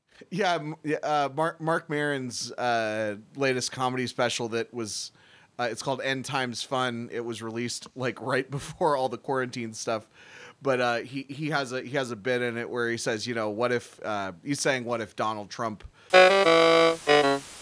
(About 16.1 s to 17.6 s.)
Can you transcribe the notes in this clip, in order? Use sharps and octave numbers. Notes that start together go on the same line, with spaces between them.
F#3
G3
E3
D3
C#3